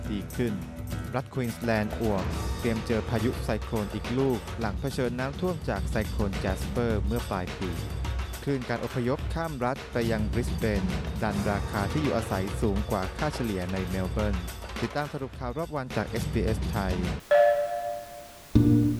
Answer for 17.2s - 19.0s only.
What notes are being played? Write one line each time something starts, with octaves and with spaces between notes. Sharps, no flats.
D5 F5
A#2 A#3 D4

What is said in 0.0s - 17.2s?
ดีขึ้นรัฐควีนส์แลนด์อ่วมเตรียมเจอพายุไซโคลนอีกลูก หลังเผชิญน้ำท่วมจากไซโคลนแจสเปอร์เมื่อปลายปีคลื่นการอพยพข้ามรัฐไปยังบริสเบนดันราคาที่อยู่อาศัยสูงกว่าค่าเฉลี่ยในเมลเบิร์น ติดตามสรุปข่าวรอบวันจาก SBS ไทย